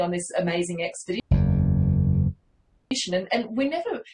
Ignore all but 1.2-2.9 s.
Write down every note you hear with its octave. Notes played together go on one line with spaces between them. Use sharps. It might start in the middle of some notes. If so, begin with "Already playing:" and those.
F#1 E2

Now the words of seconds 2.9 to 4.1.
and and we never